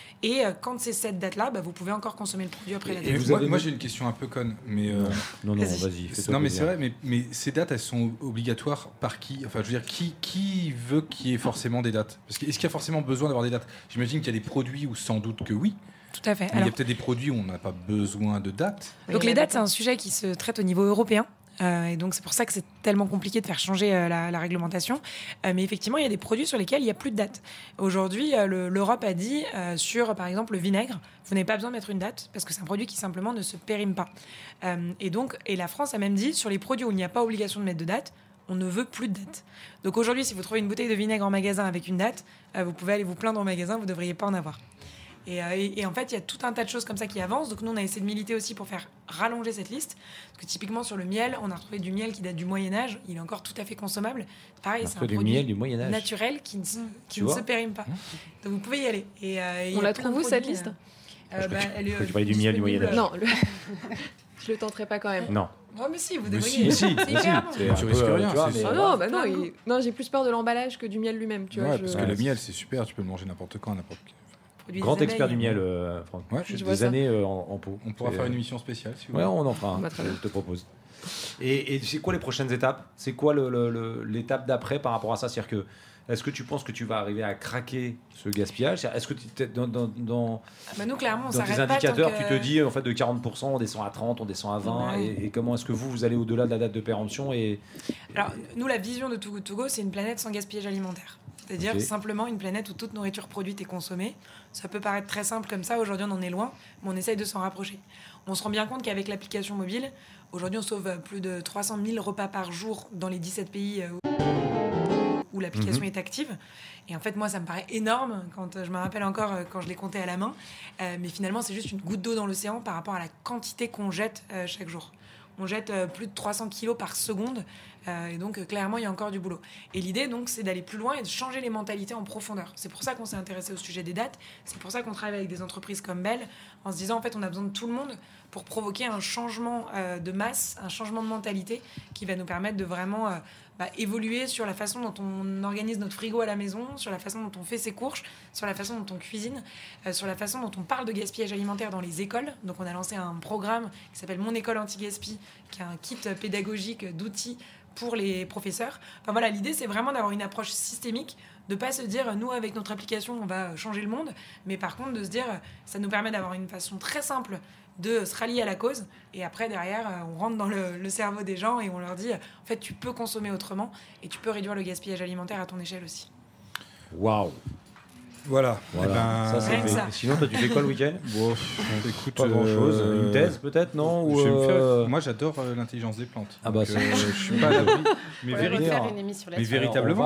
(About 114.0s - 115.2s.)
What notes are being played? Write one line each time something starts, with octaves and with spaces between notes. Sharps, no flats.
C#4 D4 F#4
D3 D#3 A#3 B3 G4 G5
A#2 C#3 C4 F4 G#4
G#3 A#3 D#4 A4
E3 F#3 G4 A#4
G#3 A3 C4 D4 F#4 G#4